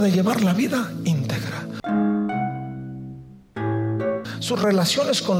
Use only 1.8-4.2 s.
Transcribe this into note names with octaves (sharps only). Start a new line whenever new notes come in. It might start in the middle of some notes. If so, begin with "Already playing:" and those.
G#3 D#4 F5
C2 F#5
A2 G4 G#5
G4 C#5